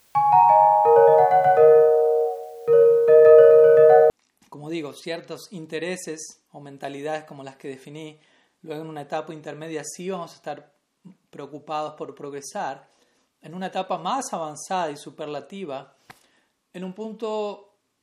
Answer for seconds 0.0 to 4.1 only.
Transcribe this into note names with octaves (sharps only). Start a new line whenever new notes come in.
G#5 C#6
F#5 A#5
D#5 G#5
A#4
C#5
D#5
C#5 F#5
C#5 F#5
C#5 F#5
A#4 D#5
A#4
C#5
A#4 D#5
A#4 D#5
C#5
A#4
C#5
A#4 D#5
C#5 F#5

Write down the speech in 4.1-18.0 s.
como digo, ciertos intereses o mentalidades como las que definí, luego en una etapa intermedia sí vamos a estar preocupados por progresar, en una etapa más avanzada y superlativa, en un punto,